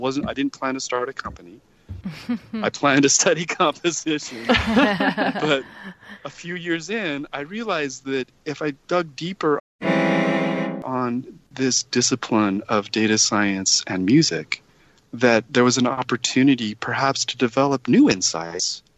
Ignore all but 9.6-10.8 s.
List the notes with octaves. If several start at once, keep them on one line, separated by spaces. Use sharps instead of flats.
E3 F3 G3 G#3 C4 C#4